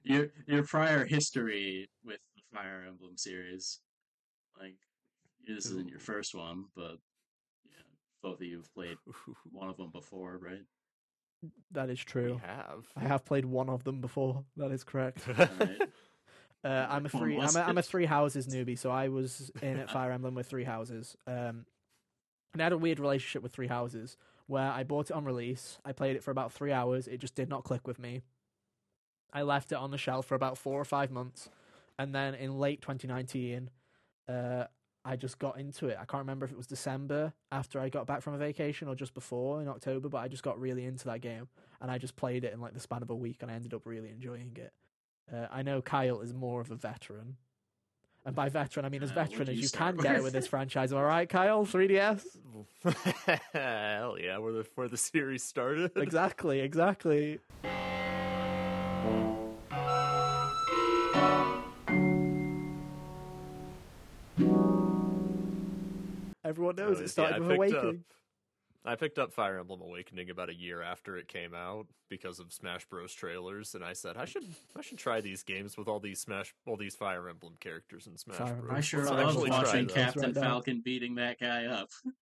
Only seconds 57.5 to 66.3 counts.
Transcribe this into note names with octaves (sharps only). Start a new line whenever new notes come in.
F#2 C4 G#4
A2
C#3 B4 F5 F#5
E6
E4 F4 A4 A#4 C5
F#2 D3 B3 F#4 A#4 C#6
D2 F#3 C7
F3 G3 B3 C#4 D#4 F#4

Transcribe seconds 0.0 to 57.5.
Your your prior history with the Fire Emblem series, like this isn't your first one, but yeah, both of you have played one of them before, right? That is we true. have. I have played one of them before. That is correct. Alright. Uh, I'm a three. I'm a, I'm a three houses newbie, so I was in at Fire Emblem with three houses. Um, and I had a weird relationship with three houses where I bought it on release. I played it for about three hours. It just did not click with me. I left it on the shelf for about four or five months, and then in late 2019, uh, I just got into it. I can't remember if it was December after I got back from a vacation or just before in October, but I just got really into that game, and I just played it in like the span of a week, and I ended up really enjoying it. Uh, I know Kyle is more of a veteran. And by veteran, I mean as Uh, veteran as you you start can get with? with this franchise. Am I right, Kyle? 3DS? Hell yeah, where the where the series started. exactly, exactly.